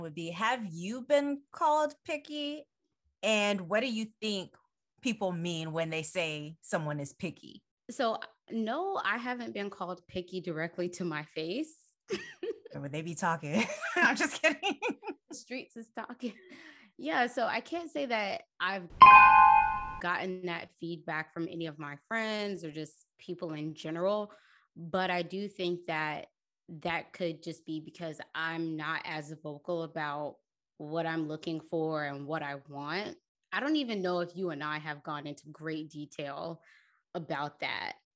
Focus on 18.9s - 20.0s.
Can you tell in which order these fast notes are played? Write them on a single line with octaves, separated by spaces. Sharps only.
C6 G#5 G6 A5 F#6